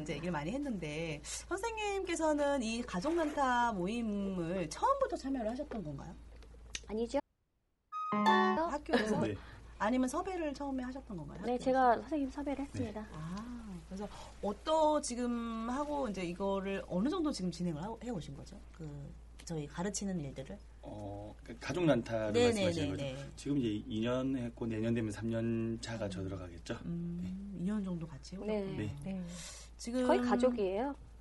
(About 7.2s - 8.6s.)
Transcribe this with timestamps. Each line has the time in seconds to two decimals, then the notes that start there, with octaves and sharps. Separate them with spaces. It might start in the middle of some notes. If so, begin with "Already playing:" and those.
7.92 D#6
8.12 G#3 C6
8.26 F#4 A5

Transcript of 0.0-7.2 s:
이제 얘기를 많이 했는데 선생님께서는 이 가족 난타 모임을 처음부터 참여를 하셨던 건가요? 아니죠?